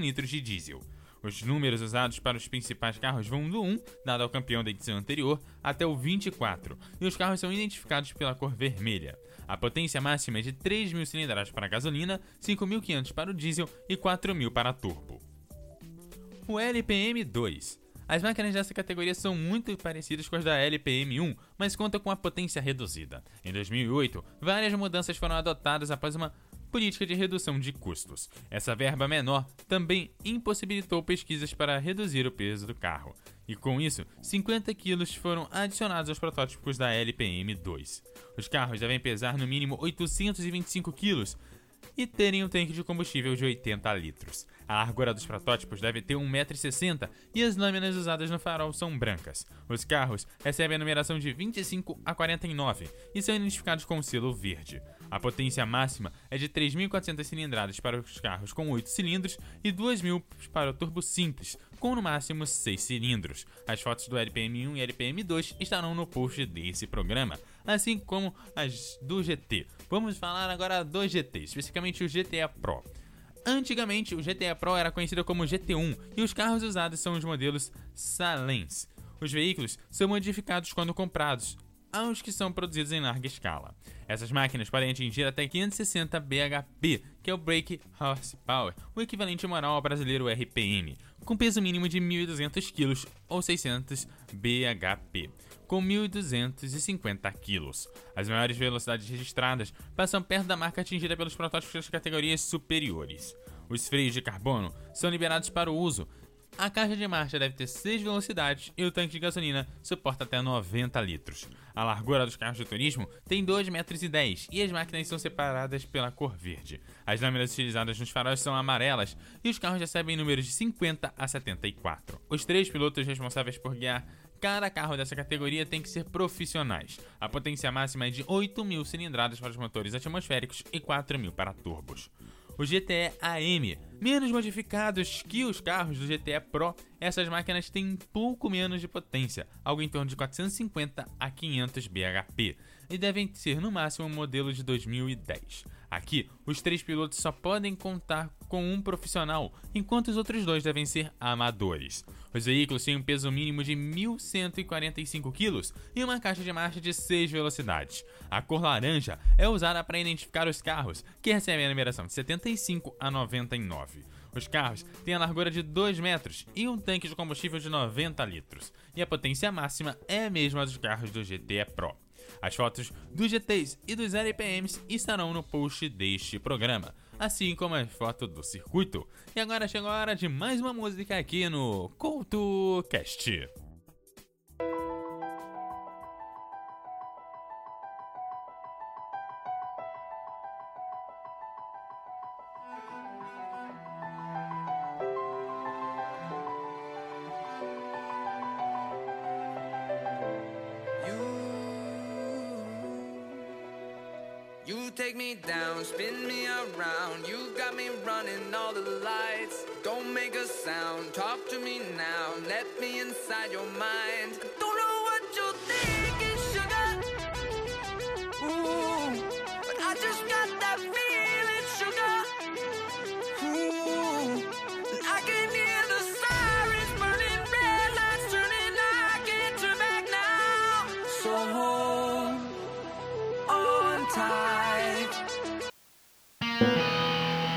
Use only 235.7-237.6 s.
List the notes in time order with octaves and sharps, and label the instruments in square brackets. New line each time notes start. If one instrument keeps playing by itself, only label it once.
[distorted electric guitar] A#3
[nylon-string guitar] B3
[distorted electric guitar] E3 D#5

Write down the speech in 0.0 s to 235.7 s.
litros de diesel. Os números usados para os principais carros vão do 1, dado ao campeão da edição anterior, até o 24, e os carros são identificados pela cor vermelha. A potência máxima é de 3.000 cilindradas para a gasolina, 5.500 para o diesel e 4.000 para a turbo. O LPM2 as máquinas dessa categoria são muito parecidas com as da LPM1, mas contam com a potência reduzida. Em 2008, várias mudanças foram adotadas após uma política de redução de custos. Essa verba menor também impossibilitou pesquisas para reduzir o peso do carro, e com isso, 50 quilos foram adicionados aos protótipos da LPM2. Os carros devem pesar no mínimo 825 quilos e terem um tanque de combustível de 80 litros. A largura dos protótipos deve ter 1,60m e as lâminas usadas no farol são brancas. Os carros recebem a numeração de 25 a 49 e são identificados com o selo verde. A potência máxima é de 3.400 cilindradas para os carros com 8 cilindros e 2.000 para o turbo simples, com no máximo 6 cilindros. As fotos do LPM1 e LPM2 estarão no post desse programa, assim como as do GT. Vamos falar agora do GT, especificamente o GTA Pro. Antigamente, o GTA Pro era conhecido como GT1 e os carros usados são os modelos Salens. Os veículos são modificados quando comprados, aos que são produzidos em larga escala. Essas máquinas podem atingir até 560 bhp, que é o Brake Horsepower, o equivalente moral ao brasileiro RPM, com peso mínimo de 1.200 kg ou 600 bhp, com 1.250 kg. As maiores velocidades registradas passam perto da marca atingida pelos protótipos das categorias superiores. Os freios de carbono são liberados para o uso, a caixa de marcha deve ter 6 velocidades e o tanque de gasolina suporta até 90 litros. A largura dos carros de turismo tem 2,10 metros e as máquinas são separadas pela cor verde. As lâminas utilizadas nos faróis são amarelas e os carros recebem números de 50 a 74. Os três pilotos responsáveis por guiar cada carro dessa categoria tem que ser profissionais. A potência máxima é de 8.000 cilindradas para os motores atmosféricos e 4.000 para turbos. O GTE AM, menos modificados que os carros do GTE Pro, essas máquinas têm um pouco menos de potência, algo em torno de 450 a 500 bhp, e devem ser no máximo um modelo de 2010. Aqui, os três pilotos só podem contar com um profissional, enquanto os outros dois devem ser amadores. Os veículos têm um peso mínimo de 1.145 kg e uma caixa de marcha de 6 velocidades. A cor laranja é usada para identificar os carros, que recebem a numeração de 75 a 99. Os carros têm a largura de 2 metros e um tanque de combustível de 90 litros, e a potência máxima é a mesma dos carros do GT Pro. As fotos dos GTs e dos LPMs estarão no post deste programa, assim como a foto do circuito. E agora chegou a hora de mais uma música aqui no CoutoCast. Sound, talk to me now. Let me inside your mind.